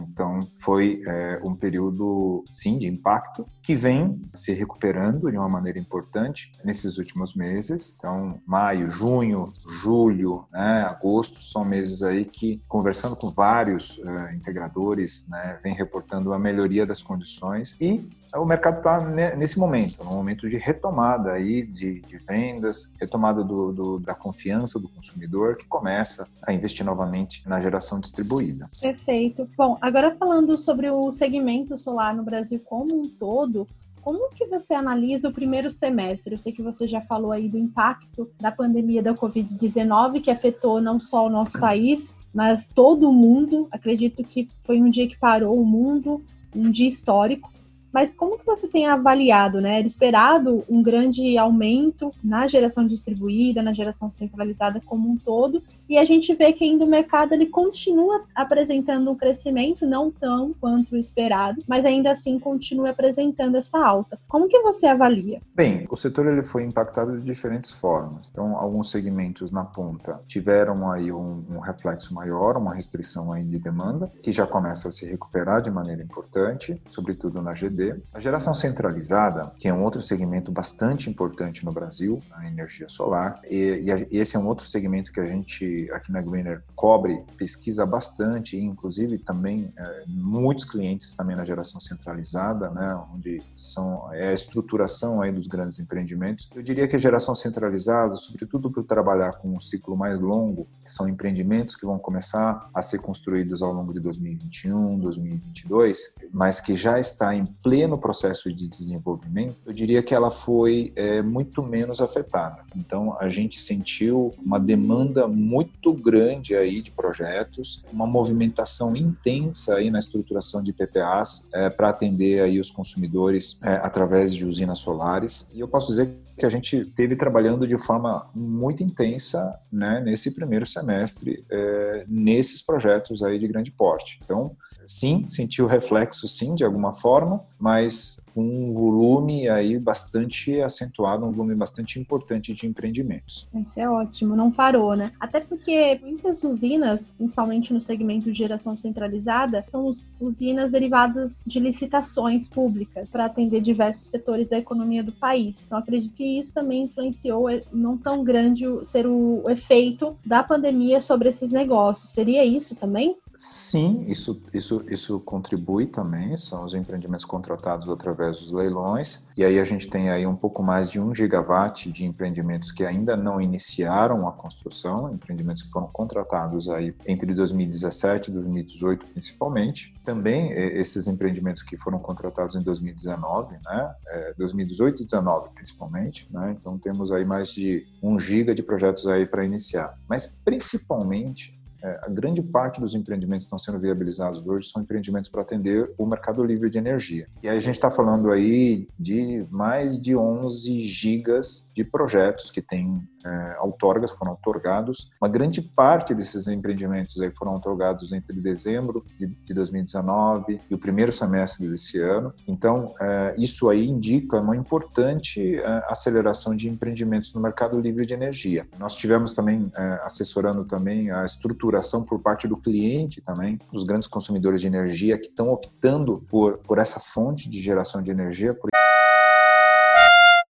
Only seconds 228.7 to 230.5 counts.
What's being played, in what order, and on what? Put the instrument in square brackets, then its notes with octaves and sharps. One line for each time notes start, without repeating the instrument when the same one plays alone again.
[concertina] D#5 F#5
[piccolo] F5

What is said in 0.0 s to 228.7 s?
Então, foi é, um período, sim, de impacto, que vem se recuperando de uma maneira importante nesses últimos meses. Então, maio, junho, julho, né, agosto, são meses aí que, conversando com vários é, integradores, né, vem reportando a melhoria das condições e o mercado está nesse momento, no momento de retomada aí de, de vendas, retomada do, do, da confiança do consumidor que começa a investir novamente na geração distribuída. Perfeito. Bom, agora falando sobre o segmento solar no Brasil como um todo, como que você analisa o primeiro semestre? Eu sei que você já falou aí do impacto da pandemia da Covid-19, que afetou não só o nosso país, mas todo o mundo. Acredito que foi um dia que parou o mundo, um dia histórico. Mas como que você tem avaliado, né? Era esperado um grande aumento na geração distribuída, na geração centralizada como um todo, e a gente vê que ainda o mercado ele continua apresentando um crescimento, não tão quanto esperado, mas ainda assim continua apresentando essa alta. Como que você avalia? Bem, o setor ele foi impactado de diferentes formas. Então, alguns segmentos na ponta tiveram aí um, um reflexo maior, uma restrição aí de demanda, que já começa a se recuperar de maneira importante, sobretudo na GD. A geração centralizada, que é um outro segmento bastante importante no Brasil, a energia solar, e, e esse é um outro segmento que a gente aqui na Greener cobre, pesquisa bastante, inclusive também é, muitos clientes também na geração centralizada, né, onde são é a estruturação aí dos grandes empreendimentos. Eu diria que a geração centralizada, sobretudo por trabalhar com um ciclo mais longo, são empreendimentos que vão começar a ser construídos ao longo de 2021, 2022, mas que já está em pleno processo de desenvolvimento, eu diria que ela foi é, muito menos afetada. Então a gente sentiu uma demanda muito grande aí de projetos, uma movimentação intensa aí na estruturação de PPAs é, para atender aí os consumidores é, através de usinas solares. E eu posso dizer que a gente teve trabalhando de forma muito intensa né, nesse primeiro semestre é, nesses projetos aí de grande porte. Então, sim, sentiu reflexo sim de alguma forma, mas com um volume aí bastante acentuado, um volume bastante importante de empreendimentos. Isso é ótimo, não parou, né? Até porque muitas usinas, principalmente no segmento de geração centralizada, são usinas derivadas de licitações públicas para atender diversos setores da economia do país. Então acredito que isso também influenciou é, não tão grande ser o efeito da pandemia sobre esses negócios. Seria isso também? Sim, isso, isso, isso contribui também, são os empreendimentos contratados através dos leilões, e aí a gente tem aí um pouco mais de um gigawatt de empreendimentos que ainda não iniciaram a construção, empreendimentos que foram contratados aí entre 2017 e 2018 principalmente. Também esses empreendimentos que foram contratados em 2019, né, 2018 e 2019 principalmente, né, então temos aí mais de um giga de projetos aí para iniciar. Mas principalmente é, a grande parte dos empreendimentos que estão sendo viabilizados hoje são empreendimentos para atender o mercado livre de energia. E aí a gente está falando aí de mais de 11 gigas de projetos que têm é, outorgas, foram otorgados. Uma grande parte desses empreendimentos aí foram otorgados entre dezembro de, de 2019 e o primeiro semestre desse ano. Então, é, isso aí indica uma importante é, aceleração de empreendimentos no mercado livre de energia. Nós tivemos também é, assessorando também a estruturação por parte do cliente também, dos grandes consumidores de energia que estão optando por, por essa fonte de geração de energia, por